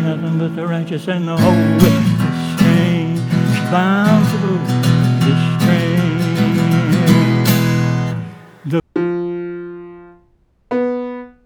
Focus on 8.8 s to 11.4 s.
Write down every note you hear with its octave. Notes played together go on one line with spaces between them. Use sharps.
F3
B3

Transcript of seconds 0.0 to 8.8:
nothing but the righteous and the holy. This train, she's bound for glory. This train. The